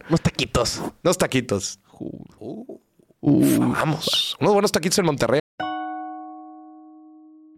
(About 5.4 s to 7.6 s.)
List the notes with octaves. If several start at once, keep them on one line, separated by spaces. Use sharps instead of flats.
D#4 F#5 C#6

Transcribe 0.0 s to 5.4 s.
unos taquitos. Unos taquitos. Uh, vamos. Unos buenos taquitos en Monterrey.